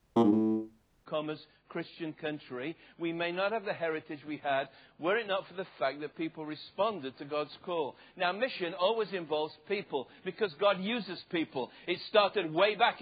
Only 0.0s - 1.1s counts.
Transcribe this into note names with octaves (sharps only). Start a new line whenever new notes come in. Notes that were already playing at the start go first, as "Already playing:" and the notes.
A#2
G#2
A2